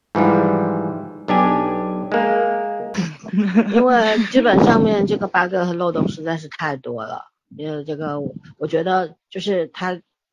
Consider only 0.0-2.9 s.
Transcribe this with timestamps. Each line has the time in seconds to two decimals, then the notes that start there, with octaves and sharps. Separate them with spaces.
0.15 G#2 E3 F3 G3
1.28 B1 D4 G4 G#5
2.12 G#3 A#3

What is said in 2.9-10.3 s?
因为剧本上面这个 bug 和漏洞实在是太多了。呃，这个我觉得就是他